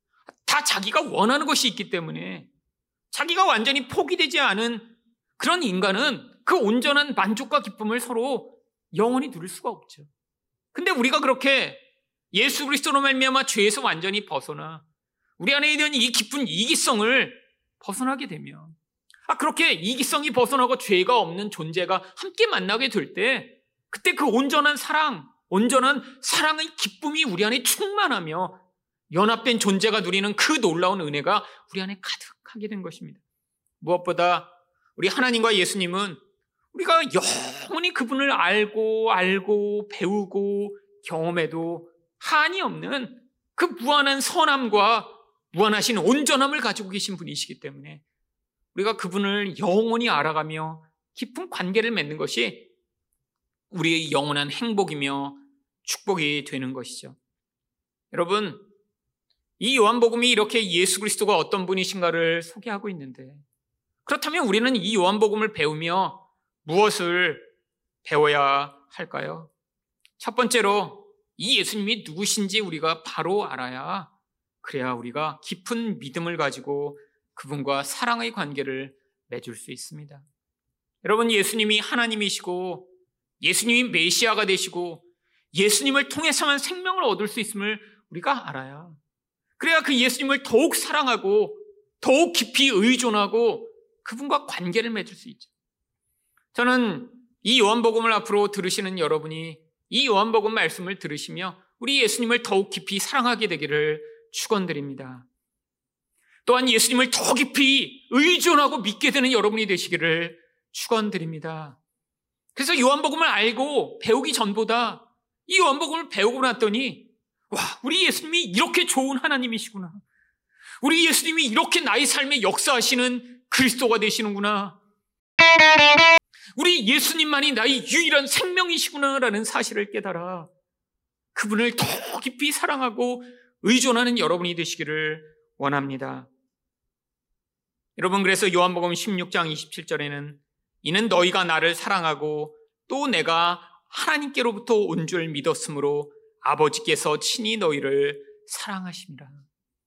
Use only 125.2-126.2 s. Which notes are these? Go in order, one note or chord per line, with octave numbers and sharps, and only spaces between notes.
E4
D#4
D4
E4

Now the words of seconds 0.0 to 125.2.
다 자기가 원하는 것이 있기 때문에 자기가 완전히 포기되지 않은 그런 인간은 그 온전한 만족과 기쁨을 서로 영원히 누릴 수가 없죠. 근데 우리가 그렇게 예수 그리스도로 말미암아 죄에서 완전히 벗어나 우리 안에 있는 이 깊은 이기성을 벗어나게 되면 아 그렇게 이기성이 벗어나고 죄가 없는 존재가 함께 만나게 될 때 그때 그 온전한 사랑, 온전한 사랑의 기쁨이 우리 안에 충만하며 연합된 존재가 누리는 그 놀라운 은혜가 우리 안에 가득하게 된 것입니다. 무엇보다 우리 하나님과 예수님은 우리가 영원히 그분을 알고 알고 배우고 경험해도 한이 없는 그 무한한 선함과 무한하신 온전함을 가지고 계신 분이시기 때문에 우리가 그분을 영원히 알아가며 깊은 관계를 맺는 것이 우리의 영원한 행복이며 축복이 되는 것이죠. 여러분, 이 요한복음이 이렇게 예수 그리스도가 어떤 분이신가를 소개하고 있는데 그렇다면 우리는 이 요한복음을 배우며 무엇을 배워야 할까요? 첫 번째로 이 예수님이 누구신지 우리가 바로 알아야 그래야 우리가 깊은 믿음을 가지고 그분과 사랑의 관계를 맺을 수 있습니다. 여러분 예수님이 하나님이시고 예수님이 메시아가 되시고 예수님을 통해서만 생명을 얻을 수 있음을 우리가 알아야 그래야 그 예수님을 더욱 사랑하고 더욱 깊이 의존하고 그분과 관계를 맺을 수 있죠. 저는 이 요한복음을 앞으로 들으시는 여러분이 이 요한복음 말씀을 들으시며 우리 예수님을 더욱 깊이 사랑하게 되기를 축원드립니다. 또한 예수님을 더 깊이 의존하고 믿게 되는 여러분이 되시기를 축원드립니다. 그래서 요한복음을 알고 배우기 전보다 이 요한복음을 배우고 났더니 와, 우리 예수님이 이렇게 좋은 하나님이시구나. 우리 예수님이 이렇게 나의 삶에 역사하시는 그리스도가 되시는구나.